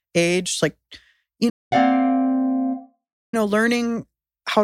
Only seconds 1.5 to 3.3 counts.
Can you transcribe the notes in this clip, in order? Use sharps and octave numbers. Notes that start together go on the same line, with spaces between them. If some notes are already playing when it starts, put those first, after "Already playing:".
A#3 C4 D5 F5 F#5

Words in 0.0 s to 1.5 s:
age, like, you